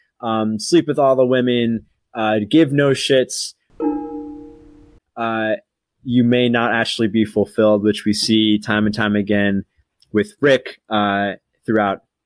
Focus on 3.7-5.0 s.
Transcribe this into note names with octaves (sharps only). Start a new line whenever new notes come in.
D4 E4 A#4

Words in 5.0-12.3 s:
uh, you may not actually be fulfilled, which we see time and time again with Rick uh, throughout